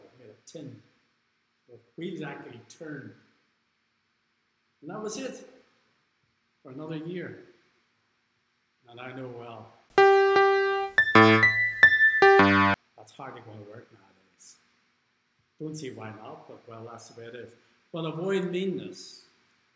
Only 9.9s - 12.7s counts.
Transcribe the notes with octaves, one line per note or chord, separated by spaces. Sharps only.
G4
G4
A6
A2
B6
A6
G4
G2